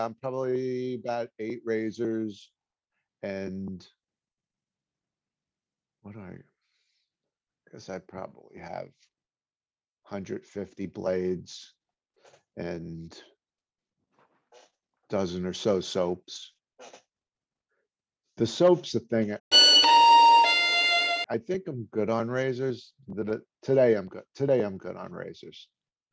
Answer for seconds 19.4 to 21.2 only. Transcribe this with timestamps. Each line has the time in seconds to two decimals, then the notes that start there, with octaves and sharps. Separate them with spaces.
19.52 F#6
19.87 A#5
20.47 F5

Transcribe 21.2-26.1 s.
I think I'm good on razors. That today I'm good. Today I'm good on razors.